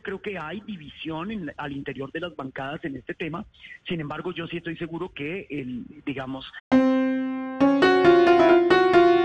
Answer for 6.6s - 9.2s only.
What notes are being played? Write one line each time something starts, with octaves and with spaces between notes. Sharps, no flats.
C4
C#4
F#4
F4
F4
E4
F4
F#4
F4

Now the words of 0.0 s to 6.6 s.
creo que hay división al interior de las bancadas en este tema. Sin embargo, yo sí estoy seguro que el, digamos,